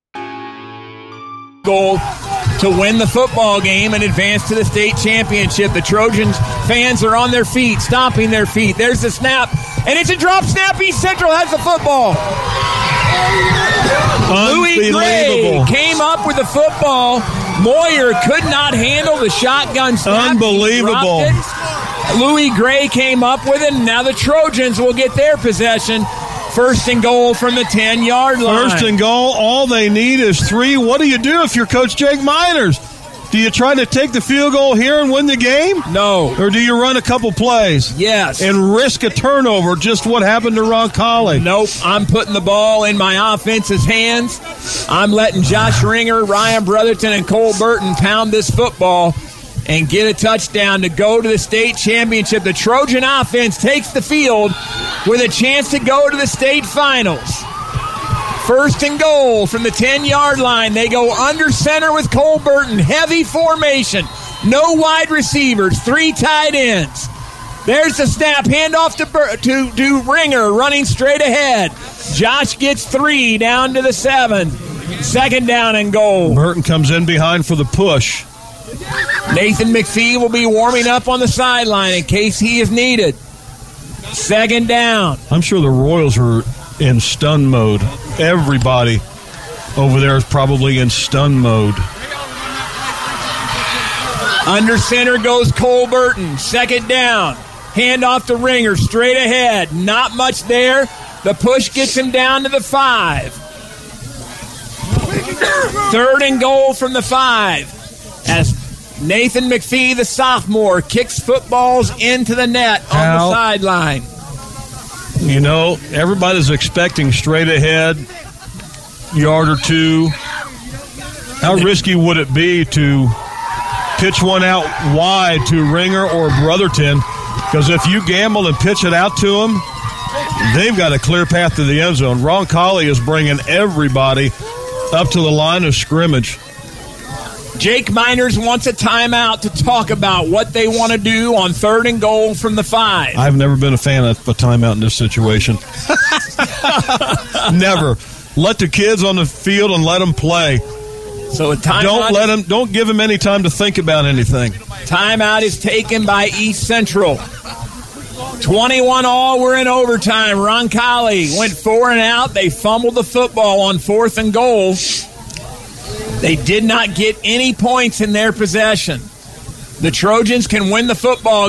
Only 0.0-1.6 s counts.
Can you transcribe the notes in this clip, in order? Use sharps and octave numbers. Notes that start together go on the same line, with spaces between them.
A2 A3 C#4 F4 G4 G#5
D6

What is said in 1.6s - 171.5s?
goal to win the football game and advance to the state championship. The Trojans fans are on their feet, stomping their feet. There's the snap, and it's a drop snap. East Central has the football. Louis Gray came up with the football. Moyer could not handle the shotgun snap. Unbelievable. Louis Gray came up with it, and now the Trojans will get their possession. First and goal from the 10 yard line. First and goal. All they need is three. What do you do if you're Coach Jake Miners? Do you try to take the field goal here and win the game? No. Or do you run a couple plays? Yes. And risk a turnover, just what happened to Ron Colley? Nope. I'm putting the ball in my offense's hands. I'm letting Josh Ringer, Ryan Brotherton, and Cole Burton pound this football. and get a touchdown to go to the state championship. The Trojan offense takes the field with a chance to go to the state finals. First and goal from the 10 yard line. They go under center with Cole Burton. Heavy formation. No wide receivers. Three tight ends. There's the snap. Handoff to, Bur- to, to Ringer running straight ahead. Josh gets three down to the seven. Second down and goal. Burton comes in behind for the push. Nathan McPhee will be warming up on the sideline in case he is needed. Second down. I'm sure the Royals are in stun mode. Everybody over there is probably in stun mode. Under center goes Cole Burton. Second down. Hand off to Ringer. Straight ahead. Not much there. The push gets him down to the five. Third and goal from the five. As Nathan McPhee, the sophomore, kicks footballs into the net on Al. the sideline. You know, everybody's expecting straight ahead, yard or two. How risky would it be to pitch one out wide to Ringer or Brotherton? Because if you gamble and pitch it out to them, they've got a clear path to the end zone. Roncalli is bringing everybody up to the line of scrimmage. Jake Miners wants a timeout to talk about what they want to do on third and goal from the five. I've never been a fan of a timeout in this situation. never. Let the kids on the field and let them play. So a timeout. Don't let them. Don't give them any time to think about anything. Timeout is taken by East Central. 21 all. We're in overtime. Ron Roncalli went four and out. They fumbled the football on fourth and goal. They did not get any points in their possession. The Trojans can win the football